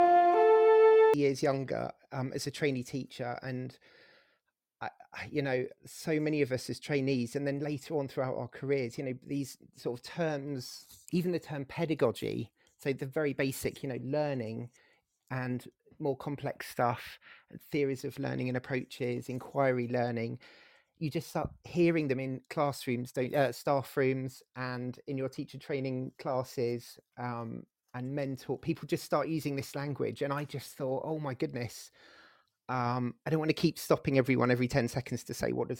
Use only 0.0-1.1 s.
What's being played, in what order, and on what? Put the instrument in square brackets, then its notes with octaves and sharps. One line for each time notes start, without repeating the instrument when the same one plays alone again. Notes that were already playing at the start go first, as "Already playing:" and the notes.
Already playing: [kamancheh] F4
A4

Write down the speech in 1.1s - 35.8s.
years younger um, as a trainee teacher, and I, you know, so many of us as trainees, and then later on throughout our careers, you know, these sort of terms, even the term pedagogy, so the very basic, you know, learning and more complex stuff, theories of learning and approaches, inquiry learning. You just start hearing them in classrooms, uh, staff rooms, and in your teacher training classes. Um, and mentor people just start using this language and i just thought oh my goodness um, i don't want to keep stopping everyone every 10 seconds to say what does